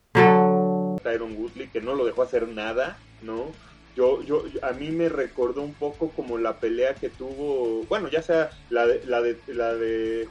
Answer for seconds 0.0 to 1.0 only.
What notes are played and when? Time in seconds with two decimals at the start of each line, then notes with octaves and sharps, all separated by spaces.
0.15 D3 F#3 A4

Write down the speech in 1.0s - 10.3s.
Tyron Woodley que no lo dejó hacer nada, ¿no? Yo, yo, a mí me recordó un poco como la pelea que tuvo, bueno, ya sea la de, la de, la de